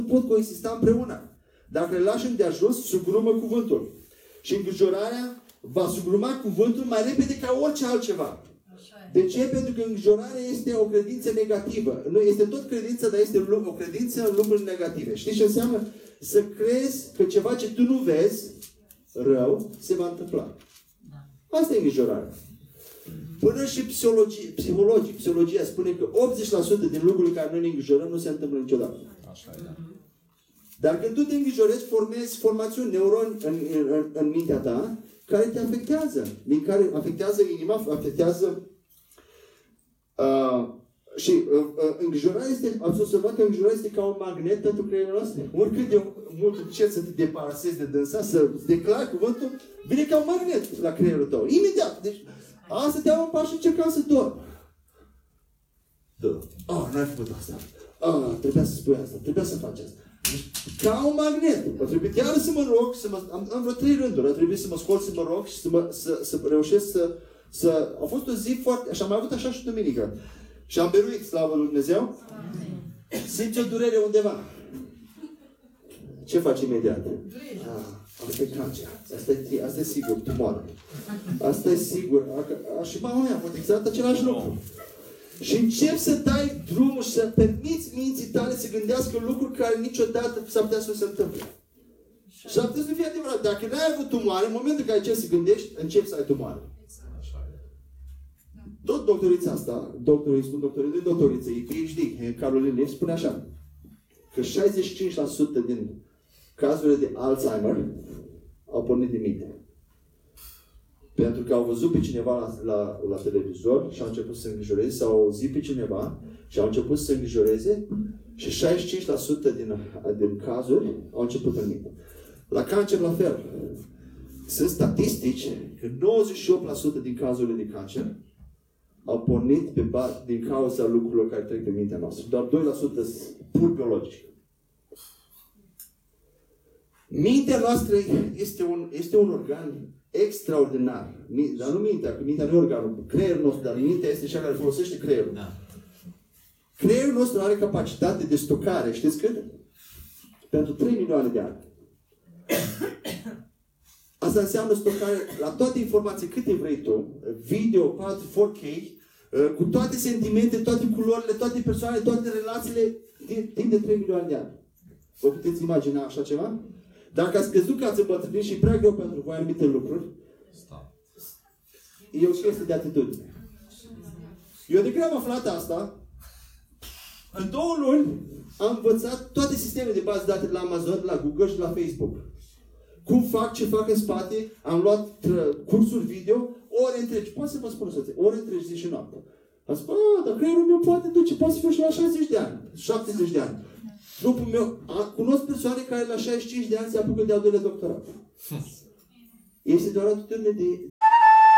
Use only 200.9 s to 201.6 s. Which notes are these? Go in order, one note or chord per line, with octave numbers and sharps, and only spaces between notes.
A5
A#5
A5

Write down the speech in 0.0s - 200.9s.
pot coexista împreună. Dacă le lași de ajuns, sugrumă cuvântul. Și îngrijorarea va sugruma cuvântul mai repede ca orice altceva. Așa e. De ce? Pentru că îngrijorarea este o credință negativă. Nu, este tot credință, dar este o credință în lucruri negative. Știi ce înseamnă? Să crezi că ceva ce tu nu vezi, rău, se va întâmpla. Asta e îngrijorarea. Până și psihologie, psihologii, psihologia spune că 80% din lucrurile care noi ne îngrijorăm nu se întâmplă niciodată. Așa e, da. Dar când tu te îngrijorezi, formezi formațiuni, neuroni în, în, în, în mintea ta, care te afectează. Din care afectează inima, afectează uh, și uh, uh, îngrijorarea este, ați observat că îngrijorarea este ca un magnet pentru creierul nostru. Oricât de mult încerci să te deparasezi de dânsa, să declari cuvântul, vine ca un magnet la creierul tău. Imediat. Deci, asta te un pas și încercam să dorm. Da. Ah, n-ai făcut asta. Ah, trebuia să spui asta, trebuia să faci asta. Deci, Ca un magnet. A trebuit chiar să mă rog, să mă, am, am vreo trei rânduri, a trebuit să mă scol, să mă rog și să, mă, să, să reușesc să, să... A fost o zi foarte... Și am mai avut așa și duminică. Și am beruit, slavă lui Dumnezeu. Simți o durere undeva. Ce faci imediat? Ah, asta e cancer. Asta e, asta e sigur, tumoare. Asta e sigur. A, a, și mama mea a fost exact același lucru. Și începi să dai drumul și să permiți minții tale să gândească lucruri care niciodată s-ar putea să nu se întâmple. Și ar putea să nu fie adevărat. Dacă n-ai avut tumoare, în momentul în care începi să gândești, începi să ai tumoare. Așa e. Tot doctorița asta, doctorii, îi spun doctorii, nu doctoriță, e PhD, Caroline Leaf, spune așa, că 65% din cazurile de Alzheimer au pornit din minte. Pentru că au văzut pe cineva la, la, la televizor și au început să se îngrijoreze, sau au auzit pe cineva și au început să se îngrijoreze și 65% din, din cazuri au început în minte. La cancer la fel. Sunt statistici că 98% din cazurile de cancer au pornit pe ba- din cauza lucrurilor care trec pe mintea noastră. Doar 2% sunt pur biologici. Mintea noastră este un, este un organ extraordinar. Mi- Dar nu mintea, că mintea nu e organul, creierul nostru, dar mintea este cea care folosește creierul. Da. Creierul nostru are capacitate de stocare, știți cât? Pentru 3 milioane de ani. Asta înseamnă stocare la toate informații câte vrei tu, video, 4, 4K, uh, cu toate sentimente, toate culorile, toate persoanele, toate relațiile, din- timp de 3 milioane de ani. Vă puteți imagina așa ceva? Dacă ați crezut că ați îmbătrânit și e prea greu pentru voi anumite lucruri, Stau. e o chestie de atitudine. Eu de când am aflat asta, în două luni am învățat toate sistemele de bază date de la Amazon, de la Google și de la Facebook. Cum fac, ce fac în spate, am luat tră- cursuri video, ore întregi, pot să vă spun soție, ore întregi zi și noapte. Am spus, a, dar creierul meu poate duce, poate să fiu și la 60 de ani, 70 de ani. Trupul meu, a, cunosc persoane care la 65 de ani se apucă de al doilea doctorat. Este doar o atitudine de,